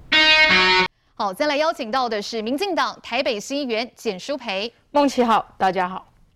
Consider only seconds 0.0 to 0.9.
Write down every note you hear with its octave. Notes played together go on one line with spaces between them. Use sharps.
D#4
F#3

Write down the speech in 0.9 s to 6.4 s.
好，再来邀请到的是民进党台北市议员简淑培。孟琪好，大家好。